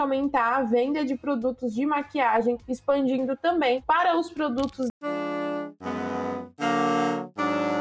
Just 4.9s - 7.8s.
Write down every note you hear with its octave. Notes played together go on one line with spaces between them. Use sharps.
F3 G#3 D4
F#2 F3 G#3 B3
D3 F#3 A#3
G#2 F#3 D4